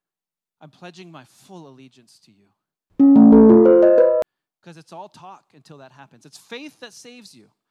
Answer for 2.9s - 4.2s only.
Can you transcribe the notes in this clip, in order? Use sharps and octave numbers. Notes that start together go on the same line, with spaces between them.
C#4
A3
A4
F4
C5
D#5
B4